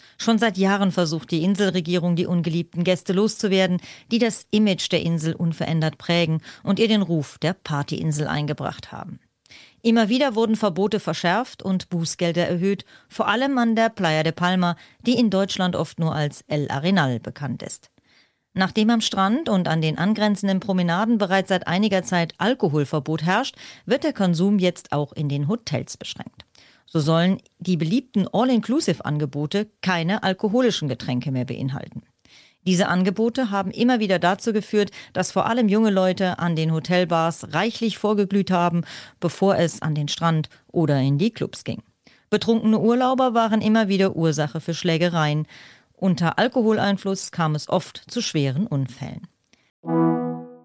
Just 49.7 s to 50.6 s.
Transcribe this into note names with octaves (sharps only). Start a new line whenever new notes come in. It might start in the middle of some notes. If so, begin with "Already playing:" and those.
E3 B3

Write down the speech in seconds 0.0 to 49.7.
Schon seit Jahren versucht die Inselregierung, die ungeliebten Gäste loszuwerden, die das Image der Insel unverändert prägen und ihr den Ruf der Partyinsel eingebracht haben. Immer wieder wurden Verbote verschärft und Bußgelder erhöht, vor allem an der Playa de Palma, die in Deutschland oft nur als El Arenal bekannt ist. Nachdem am Strand und an den angrenzenden Promenaden bereits seit einiger Zeit Alkoholverbot herrscht, wird der Konsum jetzt auch in den Hotels beschränkt. So sollen die beliebten All-Inclusive-Angebote keine alkoholischen Getränke mehr beinhalten. Diese Angebote haben immer wieder dazu geführt, dass vor allem junge Leute an den Hotelbars reichlich vorgeglüht haben, bevor es an den Strand oder in die Clubs ging. Betrunkene Urlauber waren immer wieder Ursache für Schlägereien. Unter Alkoholeinfluss kam es oft zu schweren Unfällen.